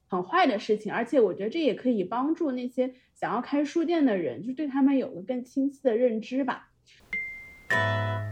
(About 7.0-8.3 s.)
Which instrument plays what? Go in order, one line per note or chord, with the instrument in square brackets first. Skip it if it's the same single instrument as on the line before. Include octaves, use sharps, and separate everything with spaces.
[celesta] C7
[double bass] G#2 [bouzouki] F#3 B3 B4 [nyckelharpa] E5 [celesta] A6 A#6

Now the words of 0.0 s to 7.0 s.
很坏的事情，而且我觉得这也可以帮助那些想要开书店的人，就对他们有个更清晰的认知吧。